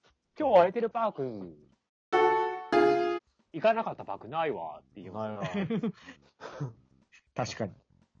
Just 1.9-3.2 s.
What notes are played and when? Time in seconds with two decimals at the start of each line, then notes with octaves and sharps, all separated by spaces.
2.13 F#4 A4
2.72 F4 G#4